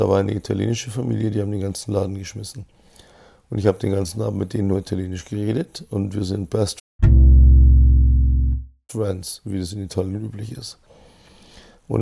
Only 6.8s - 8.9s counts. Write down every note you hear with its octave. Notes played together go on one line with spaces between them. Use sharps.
C2 A2